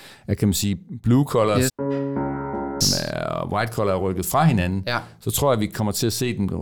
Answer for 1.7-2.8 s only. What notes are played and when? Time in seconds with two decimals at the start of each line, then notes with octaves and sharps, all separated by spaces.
1.79 C#3
2.16 C#2
2.53 C#2